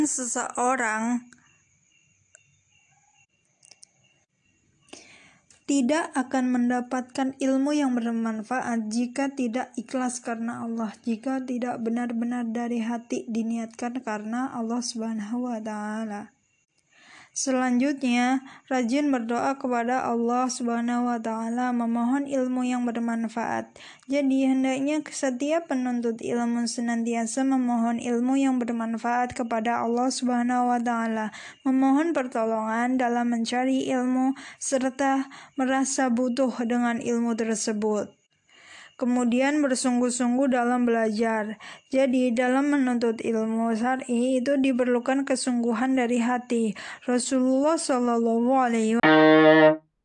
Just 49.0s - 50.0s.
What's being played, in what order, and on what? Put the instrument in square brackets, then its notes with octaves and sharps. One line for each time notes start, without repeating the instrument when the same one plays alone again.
[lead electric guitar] D#3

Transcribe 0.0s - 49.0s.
seseorang tidak akan mendapatkan ilmu yang bermanfaat jika tidak ikhlas karena Allah, jika tidak benar-benar dari hati diniatkan karena Allah Subhanahu wa taala. Selanjutnya, rajin berdoa kepada Allah Subhanahu wa taala memohon ilmu yang bermanfaat. Jadi, hendaknya setiap penuntut ilmu senantiasa memohon ilmu yang bermanfaat kepada Allah Subhanahu wa taala, memohon pertolongan dalam mencari ilmu serta merasa butuh dengan ilmu tersebut kemudian bersungguh-sungguh dalam belajar. Jadi, dalam menuntut ilmu syar'i itu diperlukan kesungguhan dari hati. Rasulullah Shallallahu Alaihi